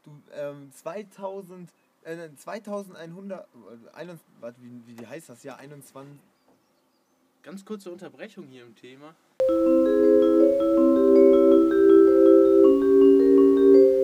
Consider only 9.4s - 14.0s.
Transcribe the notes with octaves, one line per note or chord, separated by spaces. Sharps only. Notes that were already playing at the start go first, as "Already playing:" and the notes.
Already playing: C5
E4
C4
G#4
C5
E4
C#5
E4
C4
G4
C#5
E4
E4
G4
E4
C5
E4
G4
C#4
G4
C#4
A#4
C#4
G4
C5